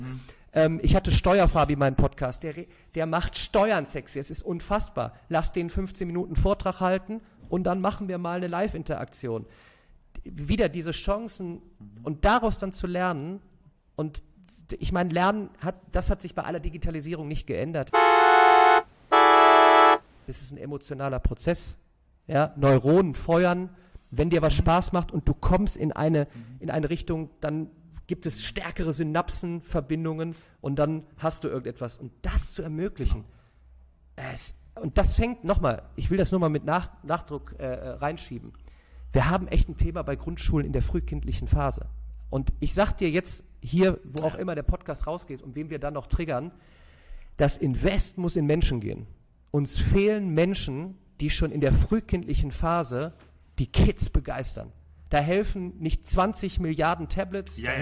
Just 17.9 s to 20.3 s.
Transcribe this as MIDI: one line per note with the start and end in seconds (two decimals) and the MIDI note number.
17.94 18.78 65
17.94 18.78 66
17.94 18.78 68
17.94 18.78 69
17.94 18.78 78
19.12 19.93 64
19.12 19.93 66
19.12 19.93 68
19.12 19.93 69
19.12 19.93 74
19.12 19.93 76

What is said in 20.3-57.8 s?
Es ist ein emotionaler Prozess. Ja, Neuronen feuern. Wenn dir was Spaß macht und du kommst in eine, in eine Richtung, dann gibt es stärkere Synapsenverbindungen und dann hast du irgendetwas. Und das zu ermöglichen, es, und das fängt nochmal, ich will das nur mal mit Nach, Nachdruck äh, äh, reinschieben. Wir haben echt ein Thema bei Grundschulen in der frühkindlichen Phase. Und ich sag dir jetzt hier, wo auch immer der Podcast rausgeht und wem wir dann noch triggern, das Invest muss in Menschen gehen. Uns fehlen Menschen, die schon in der frühkindlichen Phase die Kids begeistern. Da helfen nicht 20 Milliarden Tablets, Ja, da ja.